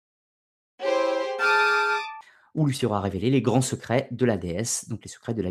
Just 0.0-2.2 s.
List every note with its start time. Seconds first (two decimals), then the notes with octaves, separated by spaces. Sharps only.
0.82 E4 G4 G#4 C5 C#5
1.40 G#4 A5 D6 D#6 F6 G6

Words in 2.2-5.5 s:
où lui sera révélé les grands secrets de la déesse, donc les secrets de la